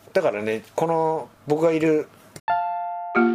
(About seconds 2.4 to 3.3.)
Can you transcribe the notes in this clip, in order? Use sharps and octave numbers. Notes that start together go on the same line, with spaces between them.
F5 A5
A#3 F4 G4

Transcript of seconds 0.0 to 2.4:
だからねこの僕がいる